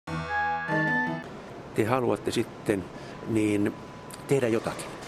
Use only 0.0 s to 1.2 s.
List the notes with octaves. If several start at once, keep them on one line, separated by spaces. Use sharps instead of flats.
E2
G#5
D#3 G#3 A5
B3
E3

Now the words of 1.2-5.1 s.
Te haluatte sitten niin tehdä jotakin.